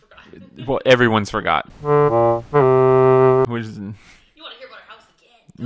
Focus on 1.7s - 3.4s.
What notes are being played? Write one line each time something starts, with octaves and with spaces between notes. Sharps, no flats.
D3
A#2
D3
C3